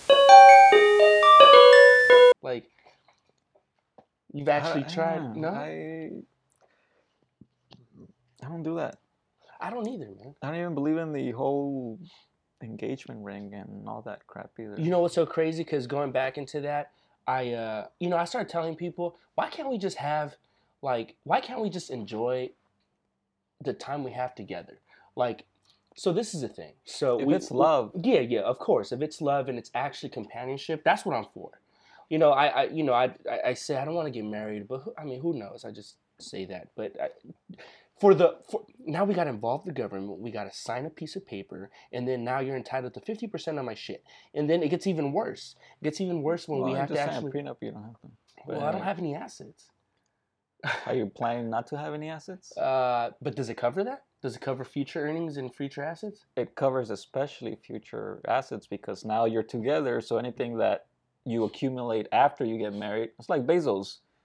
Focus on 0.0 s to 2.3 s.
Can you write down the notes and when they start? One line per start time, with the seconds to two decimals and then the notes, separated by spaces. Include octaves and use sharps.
0.10 C#5
0.29 G5
0.49 C#7
0.72 G#4
1.00 D#5
1.23 D6
1.40 C#5
1.53 B4
1.73 A6
2.10 B4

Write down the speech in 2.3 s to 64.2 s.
Like, you've actually I- tried? yeah, no, I, I I don't do that. I don't either, man. I don't even believe in the whole engagement ring and all that crap either. You know what's so crazy? Because going back into that, I, uh, you know, I started telling people, why can't we just have, like, why can't we just enjoy the time we have together? Like, so this is the thing. So if we- it's love, yeah, yeah, of course. If it's love and it's actually companionship, that's what I'm for. You know, I, I you know, I, I, I say I don't want to get married, but who, I mean, who knows? I just say that. But I, for the for, now, we got to involve the government. We got to sign a piece of paper, and then now you're entitled to fifty percent of my shit. And then it gets even worse. It gets even worse when well, we have to actually. prenup. You don't have to. Well, I don't have any assets. Are you planning not to have any assets? Uh, but does it cover that? Does it cover future earnings and future assets? it covers especially future assets because now you're together. So anything that you accumulate after you get married, it's like Bezos.